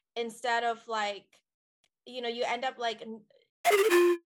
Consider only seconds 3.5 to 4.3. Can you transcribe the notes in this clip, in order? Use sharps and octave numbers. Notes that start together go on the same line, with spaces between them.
F5
G#4
G4
A4
F4